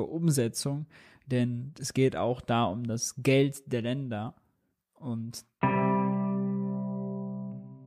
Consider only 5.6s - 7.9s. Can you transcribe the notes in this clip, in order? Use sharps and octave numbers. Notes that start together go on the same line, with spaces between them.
C3 G3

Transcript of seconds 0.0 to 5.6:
Umsetzung, denn es geht auch da um das Geld der Länder und